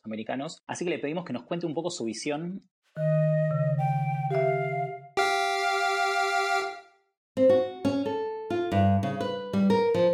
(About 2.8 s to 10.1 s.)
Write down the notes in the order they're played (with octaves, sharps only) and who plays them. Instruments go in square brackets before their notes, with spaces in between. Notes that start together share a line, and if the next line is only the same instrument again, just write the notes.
[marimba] D#3 [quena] D#5
[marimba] C#3
[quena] G5
[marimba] G4 E5 [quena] F5
[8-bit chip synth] G4 F5
[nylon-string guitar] C4
F#4
C#4
A4
F4
G2
C#3
B4
G3
A#4
F3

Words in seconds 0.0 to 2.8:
americanos. Así que le pedimos que nos cuente un poco su visión